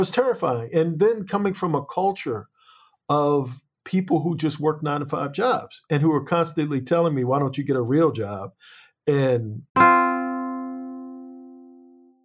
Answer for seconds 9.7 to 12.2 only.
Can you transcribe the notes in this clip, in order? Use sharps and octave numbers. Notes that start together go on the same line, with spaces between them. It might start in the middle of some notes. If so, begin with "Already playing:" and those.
C4 F4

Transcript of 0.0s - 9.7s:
was terrifying. And then coming from a culture of people who just work nine to five jobs and who are constantly telling me, why don't you get a real job? and